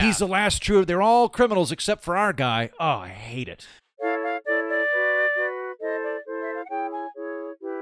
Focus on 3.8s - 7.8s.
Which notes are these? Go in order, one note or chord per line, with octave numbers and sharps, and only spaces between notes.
E4 A4 C#5 F5
F5
E4 A4 C#5 D5
D5
F#4 B4
F#4 B4
E4 A4 C5 D#5
D5
E4 A4 C5
E5
F5
F#5
E4 G#4 C#5 G5
G#5
E4 G#4 C#5
E4 G4 B4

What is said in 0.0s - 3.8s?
He's the last true. They're all criminals except for our guy. Oh, I hate it.